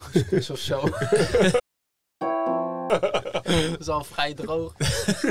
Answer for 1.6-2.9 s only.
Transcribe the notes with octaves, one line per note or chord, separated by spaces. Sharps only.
E4 C#5 G5
F3 C4